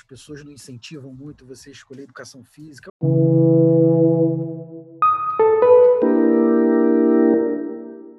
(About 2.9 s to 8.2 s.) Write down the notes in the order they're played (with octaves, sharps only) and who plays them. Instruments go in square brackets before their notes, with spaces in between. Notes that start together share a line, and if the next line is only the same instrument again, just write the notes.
[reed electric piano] C#3 [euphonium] E3
[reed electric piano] D#6
A4
B4
[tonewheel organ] A#3 D4 E4 G4 A#4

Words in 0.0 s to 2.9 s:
As pessoas não incentivam muito você escolher educação física.